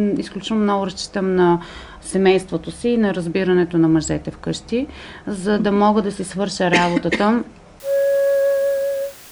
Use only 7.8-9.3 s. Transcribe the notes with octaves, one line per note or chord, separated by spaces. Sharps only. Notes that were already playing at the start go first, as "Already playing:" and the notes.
C#5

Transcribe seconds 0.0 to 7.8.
изключително много разчитам на семейството си и на разбирането на мъжете вкъщи, за да мога да си свърша работата